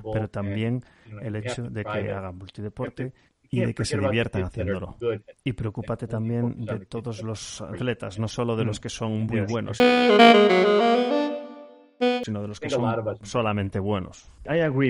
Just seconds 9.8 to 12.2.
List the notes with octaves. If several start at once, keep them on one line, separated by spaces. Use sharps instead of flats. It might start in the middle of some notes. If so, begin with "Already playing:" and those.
Already playing: B3
G#3
A#3
G#3
F#3
G#3
A#3
B3
D4
B3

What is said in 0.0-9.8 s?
pero también el hecho de que hagan multideporte, y de que se diviertan haciéndolo. Y preocúpate también de todos los atletas, no solo de los que son muy buenos,